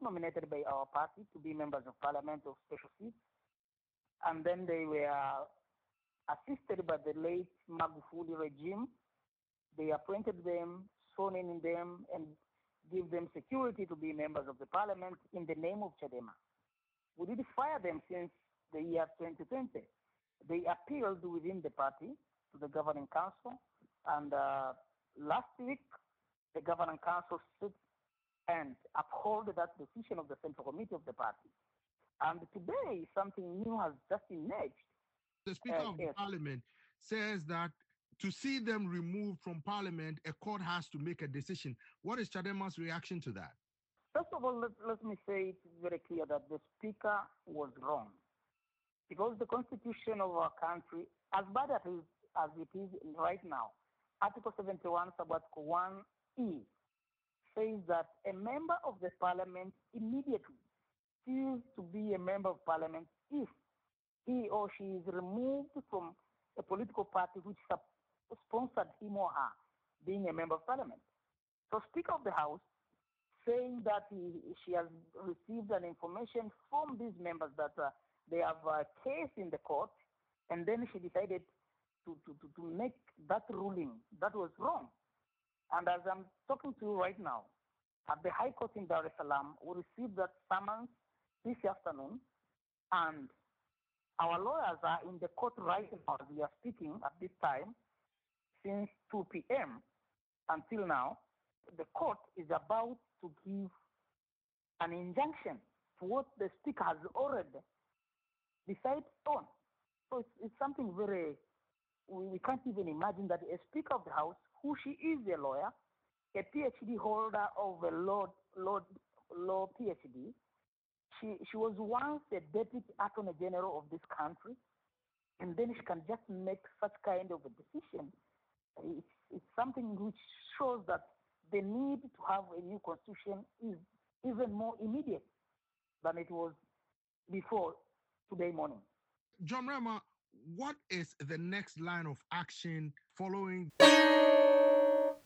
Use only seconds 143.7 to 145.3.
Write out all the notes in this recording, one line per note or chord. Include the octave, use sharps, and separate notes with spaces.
D4 D#4 C#5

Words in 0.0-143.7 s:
nominated by our party to be members of parliament of special seats, and then they were assisted by the late Magufuli regime. They appointed them, sworn in them, and give them security to be members of the parliament in the name of Chadema. We did fire them since the year 2020. They appealed within the party to the governing council. And uh, last week, the governing council stood and upheld that decision of the central committee of the party. And today, something new has just emerged. The Speaker uh, of yes. Parliament says that to see them removed from Parliament, a court has to make a decision. What is Chadema's reaction to that? First of all, let, let me say it's very clear that the Speaker was wrong. Because the Constitution of our country, as bad as it is, as it is right now. Article 71, Subarticle 1E says that a member of the parliament immediately ceases to be a member of parliament if he or she is removed from a political party which sponsored him or her being a member of parliament. So, Speaker of the House saying that he, she has received an information from these members that uh, they have a case in the court, and then she decided to, to, to, to make that ruling that was wrong. And as I'm talking to you right now, at the High Court in Dar es Salaam, we received that summons this afternoon, and our lawyers are in the court right now. We are speaking at this time since 2 p.m. until now. The court is about to give an injunction to what the speaker has already decided on. So it's, it's something very we, we can't even imagine that a Speaker of the House, who she is a lawyer, a PhD holder of a law, law, law PhD, she, she was once the Deputy Attorney General of this country, and then she can just make such kind of a decision. It's, it's something which shows that the need to have a new constitution is even more immediate. than it was before today morning. John Mrema, what is the next line of action following